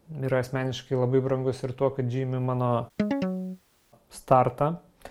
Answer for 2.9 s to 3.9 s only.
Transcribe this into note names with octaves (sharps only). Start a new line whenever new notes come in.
G#3
C#4
F#3